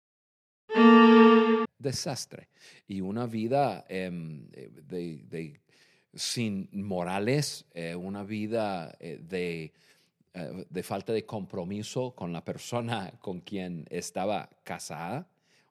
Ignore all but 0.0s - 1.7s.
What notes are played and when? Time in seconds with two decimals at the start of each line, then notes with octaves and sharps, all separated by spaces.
0.70 A#3 A4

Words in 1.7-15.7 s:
desastre y una vida em, eh, de, de- sin morales, eh, una vida eh, de, de falta de compromiso con la persona con quien estaba casada